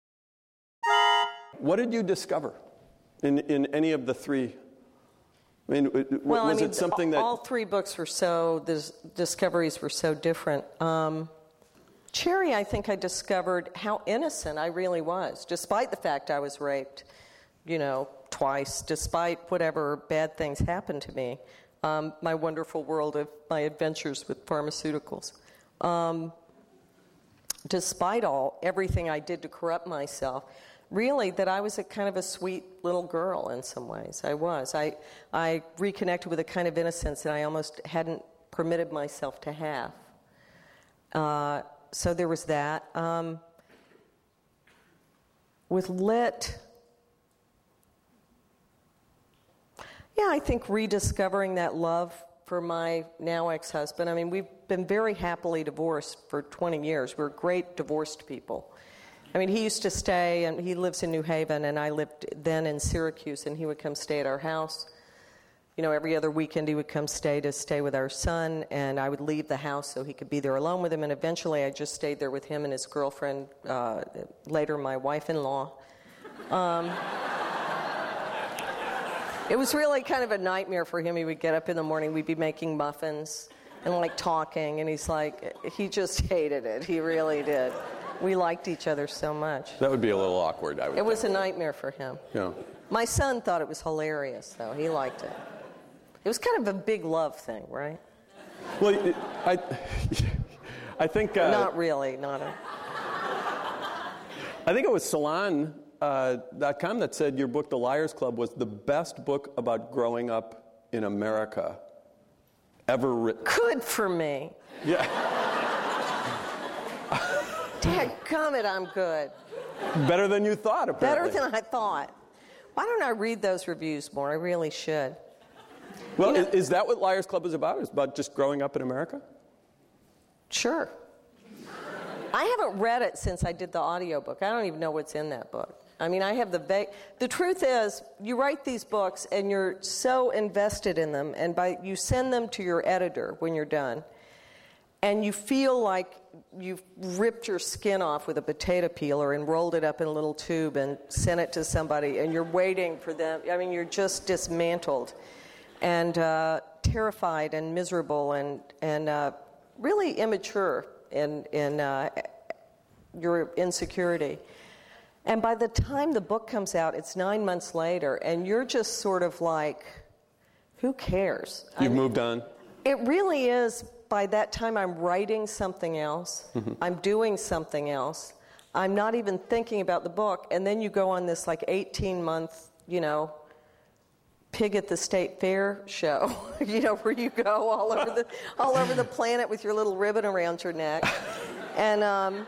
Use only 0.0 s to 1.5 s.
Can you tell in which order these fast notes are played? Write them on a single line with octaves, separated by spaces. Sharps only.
A#5 G#4 F5 B5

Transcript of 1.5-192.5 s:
What did you discover in, in any of the three I mean, Well, was I mean, it something that all three books were so the discoveries were so different. Um, Cherry, I think I discovered how innocent I really was, despite the fact I was raped, you know, twice, despite whatever bad things happened to me. Um, my wonderful world of my adventures with pharmaceuticals. Um, despite all everything I did to corrupt myself, really that I was a kind of a sweet little girl in some ways. I was. I I reconnected with a kind of innocence that I almost hadn't permitted myself to have. Uh, so there was that. Um, with lit. Yeah, I think rediscovering that love for my now ex husband. I mean, we've been very happily divorced for 20 years. We're great divorced people. I mean, he used to stay, and he lives in New Haven, and I lived then in Syracuse, and he would come stay at our house. You know, every other weekend he would come stay to stay with our son, and I would leave the house so he could be there alone with him. And eventually, I just stayed there with him and his girlfriend, uh, later my wife-in-law. Um, it was really kind of a nightmare for him. He would get up in the morning, we'd be making muffins and like talking, and he's like, he just hated it. He really did. We liked each other so much. that would be a little awkward? I would. It was a nightmare for him. Yeah. My son thought it was hilarious, though. He liked it. It was kind of a big love thing, right? Well, it- I, I think uh, not really, not a. I think it was Salon uh, dot com that said your book, The Liars Club, was the best book about growing up in America ever written. Good for me. Yeah, Dadgummit, I'm good. better than you thought. Apparently. Better than I thought. Why don't I read those reviews more? I really should. Well, You know- is, is that what Liars Club is about? Is about just growing up in America? Sure. I haven't read it since I did the audiobook. I don't even know what's in that book. I mean, I have the va- the truth is, you write these books and you're so invested in them, and by you send them to your editor when you're done, and you feel like you've ripped your skin off with a potato peeler and rolled it up in a little tube and sent it to somebody, and you're waiting for them. I mean, you're just dismantled and uh, terrified and miserable and and uh, really immature in in uh, your insecurity. And by the time the book comes out, it's nine months later, and you're just sort of like, who cares? You've mean, moved on. it really is. By that time, I'm writing something else. I'm doing something else. I'm not even thinking about the book. And then you go on this like 18 month, you know, pig at the state fair show, you know, where you go all over the all over the planet with your little ribbon around your neck, and um,